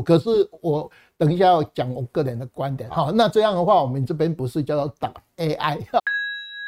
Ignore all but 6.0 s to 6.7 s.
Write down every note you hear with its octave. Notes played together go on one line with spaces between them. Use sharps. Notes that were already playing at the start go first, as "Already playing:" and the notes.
G#6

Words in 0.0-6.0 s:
可是我等一下要讲我个人的观点。好，那这样的话，我们这边不是叫做打 AI，